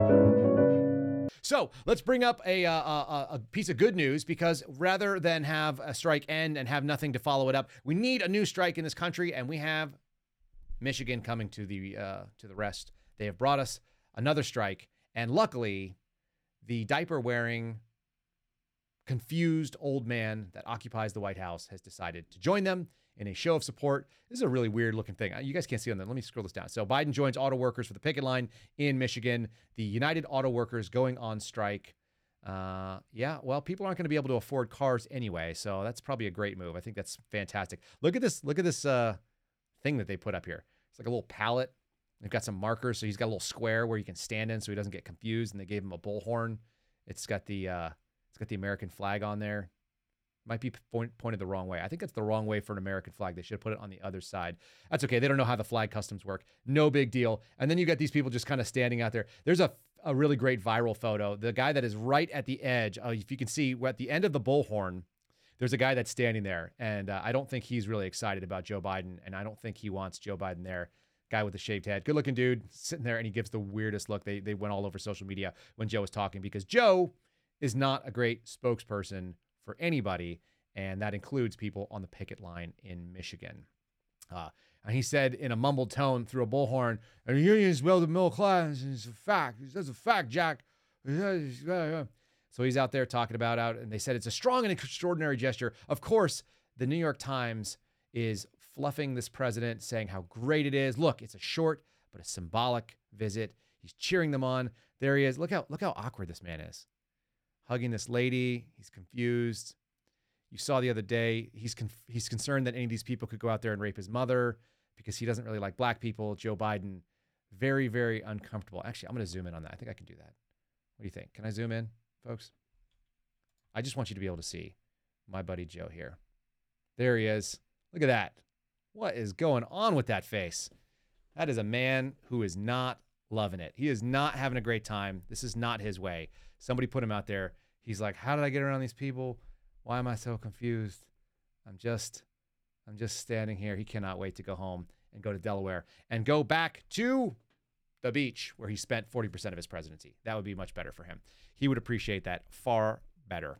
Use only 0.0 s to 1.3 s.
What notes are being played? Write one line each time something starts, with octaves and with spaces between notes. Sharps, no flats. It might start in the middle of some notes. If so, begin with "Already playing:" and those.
Already playing: G#2 C#5 E5
G#3 C#4 E4 B4 D5
A2
B4
F#3 C#4 C#5
C#3 B4 D5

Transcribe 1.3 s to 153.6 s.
so let's bring up a, uh, a, a piece of good news because rather than have a strike end and have nothing to follow it up, we need a new strike in this country, and we have Michigan coming to the uh, to the rest. They have brought us another strike, and luckily, the diaper wearing confused old man that occupies the White House has decided to join them in a show of support. This is a really weird looking thing. You guys can't see on that. Let me scroll this down. So Biden joins auto workers for the picket line in Michigan. The United Auto Workers going on strike. Uh, yeah, well, people aren't going to be able to afford cars anyway, so that's probably a great move. I think that's fantastic. Look at this. Look at this uh, thing that they put up here. It's like a little pallet. They've got some markers, so he's got a little square where you can stand in, so he doesn't get confused. And they gave him a bullhorn. It's got the uh, it's got the American flag on there. Might be point, pointed the wrong way. I think that's the wrong way for an American flag. They should put it on the other side. That's okay. They don't know how the flag customs work. No big deal. And then you got these people just kind of standing out there. There's a, a really great viral photo. The guy that is right at the edge, uh, if you can see, at the end of the bullhorn, there's a guy that's standing there. And uh, I don't think he's really excited about Joe Biden. And I don't think he wants Joe Biden there guy with the shaved head, good looking dude, sitting there, and he gives the weirdest look. They they went all over social media when Joe was talking because Joe is not a great spokesperson for anybody, and that includes people on the picket line in Michigan. Uh, and he said in a mumbled tone through a bullhorn, "And the unions build the middle class. It's a fact. That's a fact, Jack." So he's out there talking about out, and they said it's a strong and extraordinary gesture. Of course, the New York Times is fluffing this president, saying how great it is. Look, it's a short but a symbolic visit. He's cheering them on. There he is. Look how look how awkward this man is hugging this lady. He's confused. You saw the other day, he's conf- he's concerned that any of these people could go out there and rape his mother because he doesn't really like black people. Joe Biden, very, very uncomfortable. Actually, I'm going to zoom in on that. I think I can do that. What do you think? Can I zoom in, folks? I just want you to be able to see my buddy Joe here. There he is. Look at that. What is going on with that face? That is a man who is not loving it. He is not having a great time. This is not his way. Somebody put him out there. He's like, "How did I get around these people? Why am I so confused? I'm just I'm just standing here. He cannot wait to go home and go to Delaware and go back to the beach where he spent 40% of his presidency. That would be much better for him. He would appreciate that far better.